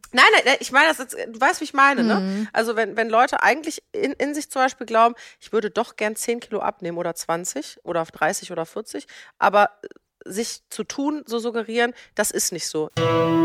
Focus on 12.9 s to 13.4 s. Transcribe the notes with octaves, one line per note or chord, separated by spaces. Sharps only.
E3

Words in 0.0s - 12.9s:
Nein, nein, ich meine, das ist, du weißt, wie ich meine, ne? Also wenn, wenn Leute eigentlich in, in sich zum Beispiel glauben, ich würde doch gern 10 Kilo abnehmen oder 20 oder 30 oder 40, aber sich zu tun, so suggerieren, das ist nicht so.